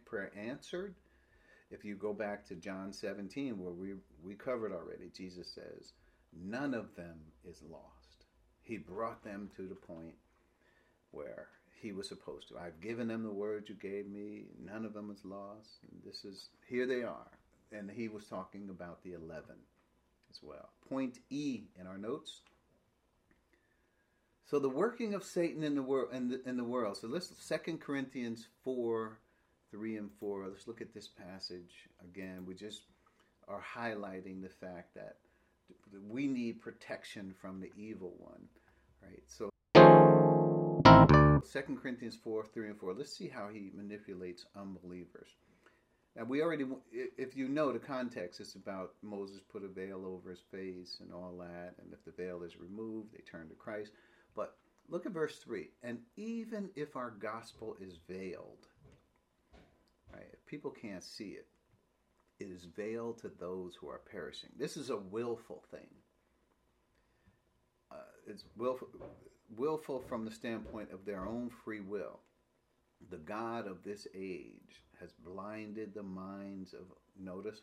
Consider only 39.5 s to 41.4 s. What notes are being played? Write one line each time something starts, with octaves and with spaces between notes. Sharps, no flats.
D#3 F3 A3 C#4 G#4 C5
A1 D#3 C4 E4 A#4
D2 D5